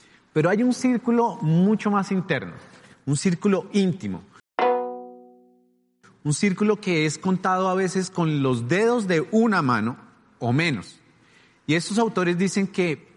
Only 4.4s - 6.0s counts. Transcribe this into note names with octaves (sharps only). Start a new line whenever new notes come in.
F#3 B3